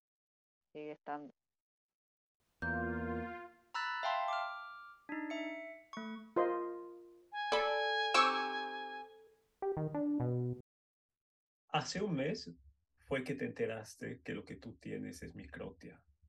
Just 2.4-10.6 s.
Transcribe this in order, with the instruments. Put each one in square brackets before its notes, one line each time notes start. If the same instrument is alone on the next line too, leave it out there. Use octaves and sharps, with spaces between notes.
[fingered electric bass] E2 [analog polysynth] A#3 [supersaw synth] F4 [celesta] G6
[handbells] A#5 B5 E6 F#6 A6
E5 F5 G5 A5 C6
D6 F6
D4 D#4
E5 C#7
A3 C#6
[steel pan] F4 A#4 C5 D#5 C6
[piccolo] G#5
[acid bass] A4 [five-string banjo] D5 B5
[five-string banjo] C4 D#4 G4 [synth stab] C#6 D6 E6
[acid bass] G4
D#3
D4
B2